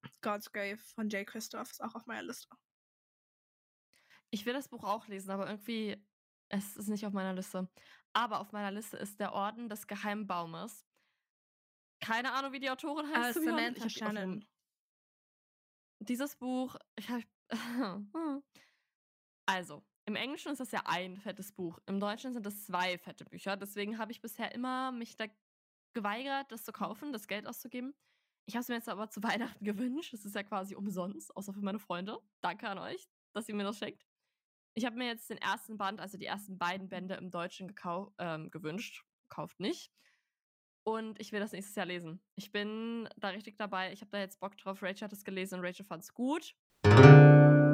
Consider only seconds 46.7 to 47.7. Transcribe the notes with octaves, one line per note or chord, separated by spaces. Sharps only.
G#2
A#2
C3
D3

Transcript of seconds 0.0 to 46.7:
God's Grave von Jay Christoph ist auch auf meiner Liste. Ich will das Buch auch lesen, aber irgendwie es ist nicht auf meiner Liste. Aber auf meiner Liste ist der Orden des Geheimen Baumes. Keine Ahnung, wie die Autorin heißt. Uh, Samantha Shannon. Dieses Buch, ich hab, also, im Englischen ist das ja ein fettes Buch. Im Deutschen sind das zwei fette Bücher. Deswegen habe ich bisher immer mich da geweigert, das zu kaufen, das Geld auszugeben. Ich habe es mir jetzt aber zu Weihnachten gewünscht. Das ist ja quasi umsonst, außer für meine Freunde. Danke an euch, dass ihr mir das schenkt. ich habe mir jetzt den ersten Band, also die ersten beiden Bände im Deutschen ähm, gewünscht. Kauft nicht. Und ich will das nächstes Jahr lesen. Ich bin da richtig dabei. Ich habe da jetzt Bock drauf. Rachel hat es gelesen und Rachel fand es gut.